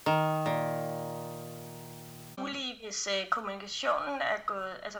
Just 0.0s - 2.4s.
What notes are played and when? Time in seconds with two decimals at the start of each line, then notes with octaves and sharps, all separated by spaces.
0.06 D#3
0.46 A#2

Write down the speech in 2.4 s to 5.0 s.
ulige, hvis øh, kommunikationen er gået, altså